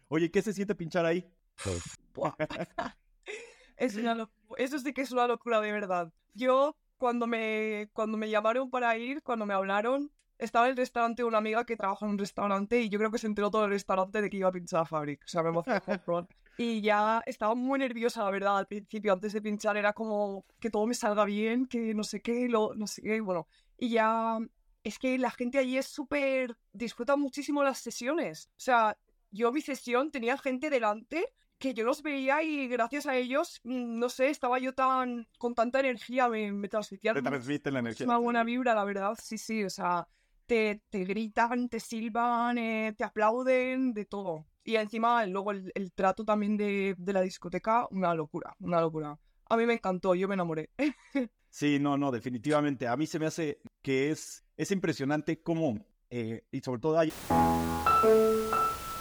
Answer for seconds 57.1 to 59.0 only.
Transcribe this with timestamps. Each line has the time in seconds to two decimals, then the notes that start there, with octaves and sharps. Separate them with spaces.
57.30 E2
57.86 E6
58.03 A3
58.53 E6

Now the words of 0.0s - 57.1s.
Oye, ¿qué se siente pinchar ahí? es una Eso sí que es una locura de verdad. Yo, cuando me, cuando me llamaron para ir, cuando me hablaron, estaba en el restaurante una amiga que trabaja en un restaurante y yo creo que se enteró todo el restaurante de que iba a pinchar a Fabric. O sea, me emocionó. y ya estaba muy nerviosa, la verdad, al principio. Antes de pinchar era como que todo me salga bien, que no sé qué, lo, no sé qué, bueno. Y ya es que la gente allí es súper... disfruta muchísimo las sesiones. O sea, yo mi sesión tenía gente delante que yo los veía y gracias a ellos, mm, no sé, estaba yo tan con tanta energía, me, me transmitían... Te transmiten la energía. Una buena vibra, la verdad, sí, sí, o sea, te, gritan, te silban, eh, te aplauden, de todo. Y encima luego el, trato también de, la discoteca, una locura, una locura. A mí me encantó, yo me enamoré. sí, no, no, definitivamente. A mí se me hace que es, es impresionante cómo, eh, y sobre todo hay